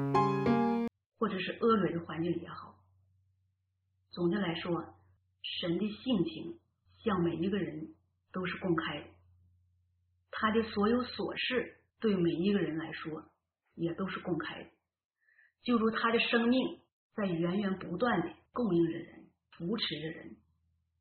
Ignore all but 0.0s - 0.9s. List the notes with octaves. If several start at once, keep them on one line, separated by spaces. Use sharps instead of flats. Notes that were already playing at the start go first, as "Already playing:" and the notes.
Already playing: C#3
G3 G#5 C6
A#3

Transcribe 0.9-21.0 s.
或者是恶劣的环境也好，总的来说，神的性情向每一个人都是公开的，他的所有琐事对每一个人来说也都是公开的，就如他的生命在源源不断的供应着人，扶持着人。